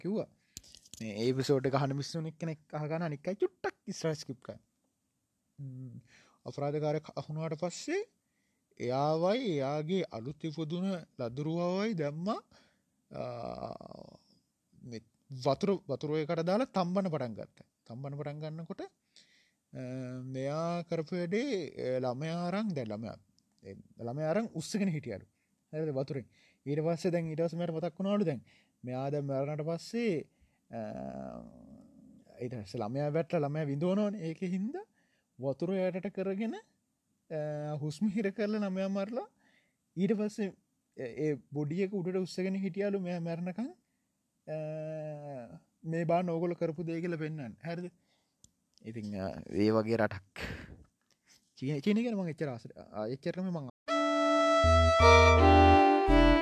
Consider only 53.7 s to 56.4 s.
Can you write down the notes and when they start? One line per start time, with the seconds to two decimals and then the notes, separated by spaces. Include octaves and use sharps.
53.88 D4 E5
54.64 E2
55.00 E2 A#4 D#5 D6
55.39 D4 F4 G4
56.08 F1 D4 E4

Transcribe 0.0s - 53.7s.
කිව්වා. මේ ඒපසෝට ගහන මිස්සුනෙක් කෙනෙක් අහගන නිකයි චුට්ටක් ස්රස්කිප්ක අපරාධකාරයක් අහුණුවට පස්සේ එයාවයි එයාගේ අලුත් ඉපදුන ලදුරුවවයි දැම්ම වතුර වතුරුවයකට දාලා තම්බන පටන් ගත්ත. තම්බන පටන් ගන්නකොට මෙයා කරපඩේ ළමයාරං දැ ළම ළම අරං උත්සගෙන හිටියලු. ඇ වතුරින්. ඊට පස්සේ දැන් ඉටසමට මතක් වුණාලු දැන්. මෙයාද මරණට පස්සේ ඊට ළමයා වැට්ට ළමය විඳෝනෝන ඒක හින්ද වතුර යටට කරගෙන හුස්ම හිර කරල නමයා මරලා ඊට පස්සේ ඒ බොඩියක උඩට උත්සගෙන හිටියලු මෙය මැරණකං මේ බා නෝගොල කරපු දේගල පෙන්න්න හැරද? ඉතිං ඒ වගේ රටක්. චීනගෙන මං එච්චර ආස එච්චරම මං